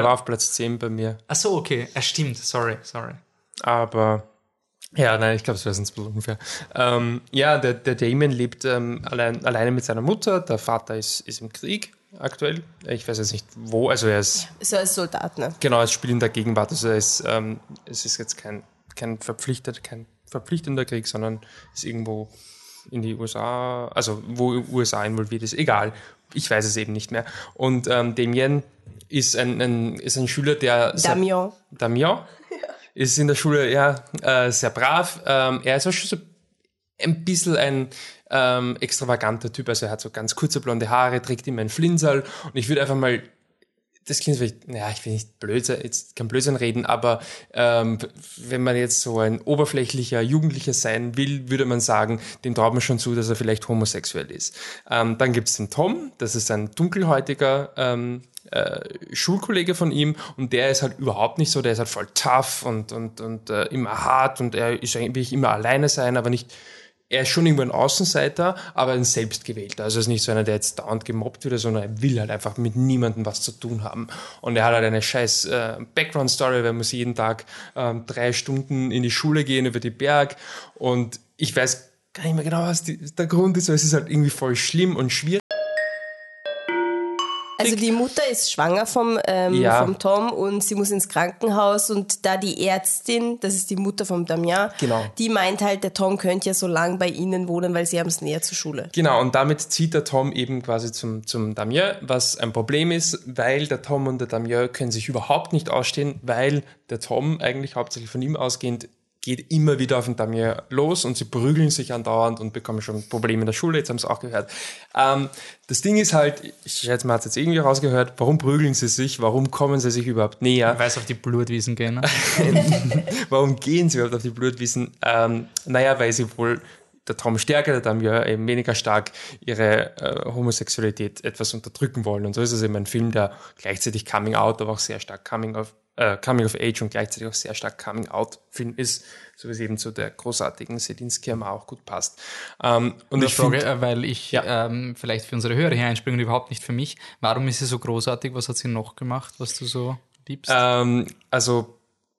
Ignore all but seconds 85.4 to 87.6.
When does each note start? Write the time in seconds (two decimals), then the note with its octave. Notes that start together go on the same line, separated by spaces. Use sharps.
85.51 D#5
85.77 A#6
86.46 D5
86.69 F4
87.19 C#6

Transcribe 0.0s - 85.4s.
war auf Platz 10 bei mir. Ach so, okay. Er stimmt. Sorry, sorry. Aber ja, nein, ich glaube, es wäre sonst ein bisschen unfair. Ähm, ja, der, der Damien lebt ähm, allein, alleine mit seiner Mutter. Der Vater ist, ist im Krieg aktuell. Ich weiß jetzt nicht wo. Also er ist So als Soldat, ne? genau, es spielt in der Gegenwart. Also er ist, ähm, es ist jetzt kein, kein verpflichtet, kein verpflichtender Krieg, sondern ist irgendwo in die USA, also wo USA involviert ist. Egal, ich weiß es eben nicht mehr. Und ähm, Damien ist ein, ein, ist ein Schüler, der Damien. Damien ist in der Schule ja äh, sehr brav. Ähm, er ist auch schon so ein bisschen ein ähm, extravaganter Typ. Also er hat so ganz kurze blonde Haare, trägt immer ein Flinsal. Und ich würde einfach mal, das klingt vielleicht, naja, ich will nicht Blödsinn, jetzt kein Blödsinn reden, aber ähm, wenn man jetzt so ein oberflächlicher Jugendlicher sein will, würde man sagen, dem traut man schon zu, dass er vielleicht homosexuell ist. Ähm, dann gibt's den Tom, das ist ein dunkelhäutiger ähm, äh, Schulkollege von ihm und der ist halt überhaupt nicht so, der ist halt voll tough und, und, und äh, immer hart und er ist eigentlich immer alleine sein, aber nicht er ist schon irgendwo ein Außenseiter, aber ein selbstgewählter. Also er ist nicht so einer, der jetzt dauernd gemobbt wird, sondern er will halt einfach mit niemandem was zu tun haben. Und er hat halt eine scheiß äh, Background-Story, weil muss jeden Tag ähm, drei Stunden in die Schule gehen über die Berg. Und ich weiß gar nicht mehr genau, was die, der Grund ist, aber es ist halt irgendwie voll schlimm und schwierig.